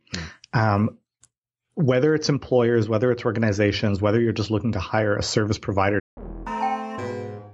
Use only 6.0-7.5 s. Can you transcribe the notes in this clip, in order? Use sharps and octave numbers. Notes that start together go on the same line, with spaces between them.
E1
A3 C4 A#5
G5 A5
G#2 B2